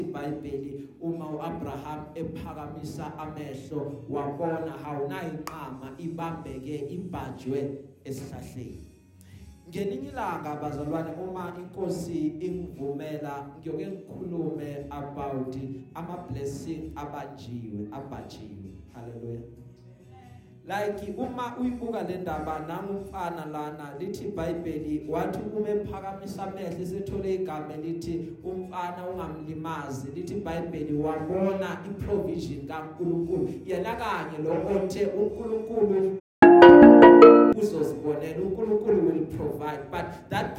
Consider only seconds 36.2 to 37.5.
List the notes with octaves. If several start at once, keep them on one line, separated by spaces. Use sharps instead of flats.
D4 F4
F4 C5
D4
A#3 D4
F4 C5
A#4